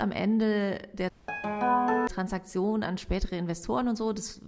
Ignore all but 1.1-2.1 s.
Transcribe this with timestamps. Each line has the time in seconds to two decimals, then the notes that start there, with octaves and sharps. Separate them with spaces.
1.28 G#5
1.44 G#3
1.61 B3
1.88 A4